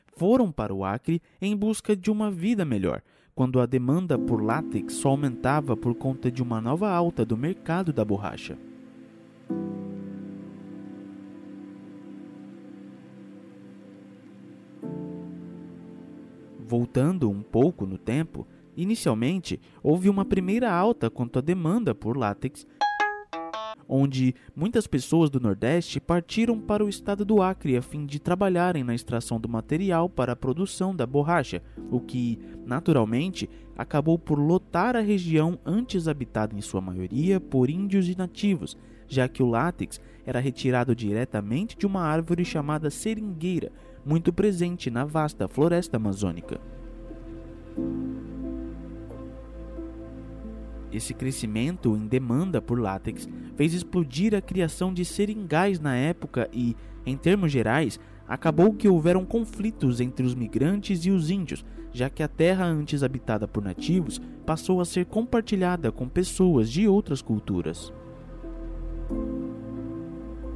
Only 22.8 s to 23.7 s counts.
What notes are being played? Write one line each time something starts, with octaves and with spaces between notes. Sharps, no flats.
G#5
G#4
E3
A3